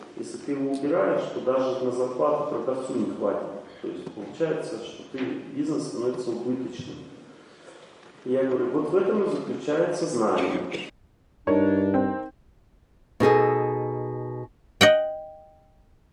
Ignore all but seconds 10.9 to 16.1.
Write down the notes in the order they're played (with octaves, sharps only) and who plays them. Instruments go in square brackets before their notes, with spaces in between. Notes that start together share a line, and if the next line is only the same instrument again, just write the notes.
[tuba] G2 [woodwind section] D4 [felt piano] D#4 A#4 [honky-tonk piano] C#5
[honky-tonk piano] C4
[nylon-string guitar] B2 D#4 G#4 A4
[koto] D#5 F#5 G5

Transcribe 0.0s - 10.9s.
Если ты его убираешь, то даже на зарплату продавцу не хватит. То есть получается, что ты, бизнес становится убыточным. Я говорю, вот в этом и заключается знание,